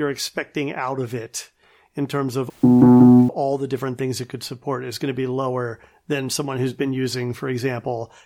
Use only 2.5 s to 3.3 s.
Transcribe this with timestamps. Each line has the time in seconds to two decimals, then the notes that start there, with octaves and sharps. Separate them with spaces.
2.63 B2
2.82 B2
3.00 B2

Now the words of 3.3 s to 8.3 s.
all the different things it could support is going to be lower than someone who's been using, for example,